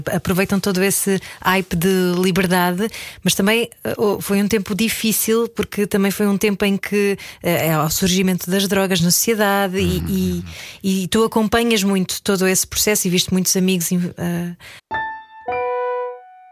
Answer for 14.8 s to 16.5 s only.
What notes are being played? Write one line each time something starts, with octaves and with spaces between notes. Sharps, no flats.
A5 A6
B4 F#5 D7